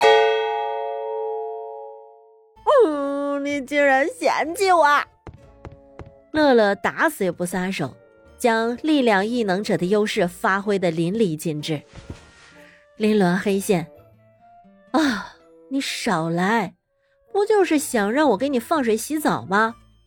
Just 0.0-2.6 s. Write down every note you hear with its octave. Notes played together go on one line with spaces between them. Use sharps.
A4 C#5 F5 G#5 A#5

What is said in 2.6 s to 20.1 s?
嗯，你竟然嫌弃我！乐乐打死也不撒手，将力量异能者的优势发挥的淋漓尽致。林鸾黑线啊，你少来！不就是想让我给你放水洗澡吗？